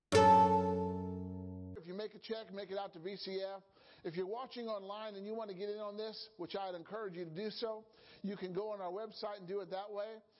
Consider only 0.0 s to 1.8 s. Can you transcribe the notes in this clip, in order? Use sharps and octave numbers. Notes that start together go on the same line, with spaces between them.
F#2 A4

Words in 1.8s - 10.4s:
If you make a check, make it out to VCF. If you're watching online and you want to get in on this, which I'd encourage you to do so, you can go on our website and do it that way.